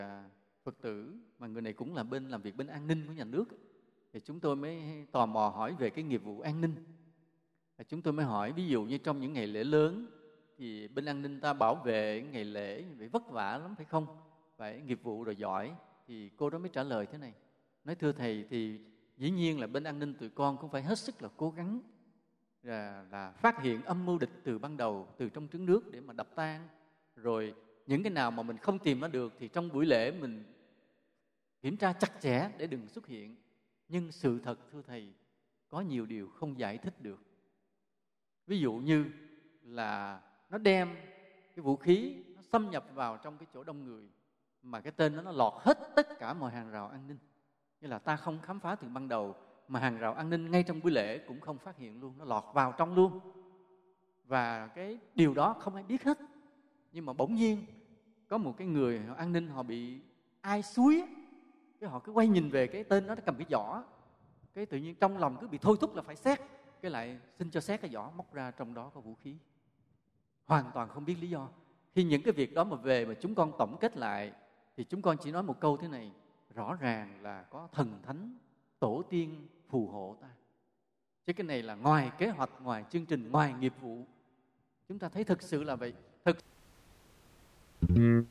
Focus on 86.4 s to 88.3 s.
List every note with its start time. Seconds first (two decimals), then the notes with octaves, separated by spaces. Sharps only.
87.82 E2
87.89 F2
87.96 A#2